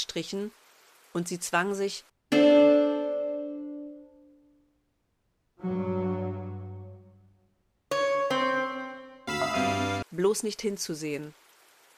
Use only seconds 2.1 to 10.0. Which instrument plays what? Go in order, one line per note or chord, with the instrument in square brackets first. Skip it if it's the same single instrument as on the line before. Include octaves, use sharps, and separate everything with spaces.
[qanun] D4 A4 C5
[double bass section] G2 F#3
[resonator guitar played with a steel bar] C#5
C4
[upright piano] D2 [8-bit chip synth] F5 B5 E6
[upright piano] E5 D#6
[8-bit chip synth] G2 G3 F5 [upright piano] C4 D#7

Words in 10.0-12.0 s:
bloß nicht hinzusehen.